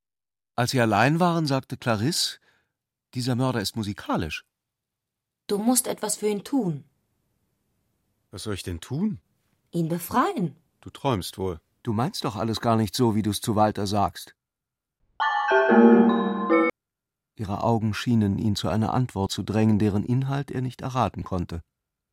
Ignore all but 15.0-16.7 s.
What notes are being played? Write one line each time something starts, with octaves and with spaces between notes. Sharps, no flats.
G#5 A5 C#6 D6 A6
G4 E5 A5 F#6 G6
A3 A#3 F4 A#4
G3
C6
E4 B4 E6 C#7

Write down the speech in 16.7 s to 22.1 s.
Ihre Augen schienen ihn zu einer Antwort zu drängen, deren Inhalt er nicht erraten konnte.